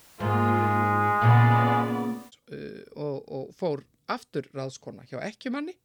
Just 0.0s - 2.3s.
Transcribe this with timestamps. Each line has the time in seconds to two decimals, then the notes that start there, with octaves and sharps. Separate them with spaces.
0.20 G#2 G#3 A#3 F4
1.22 A#2 C#3 B3 D5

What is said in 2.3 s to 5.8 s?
uh, og, og fór aftur ráðskona hjá ekkjumanni.